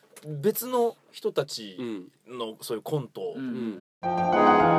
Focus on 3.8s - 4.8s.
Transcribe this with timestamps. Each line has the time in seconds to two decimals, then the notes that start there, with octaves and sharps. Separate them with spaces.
4.03 F3 G5
4.17 G5
4.32 G#3 B3 D#4 G#4 F#5
4.47 F#5
4.60 E3 F5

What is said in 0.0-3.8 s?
別の人たちうん。のそういうコントうん。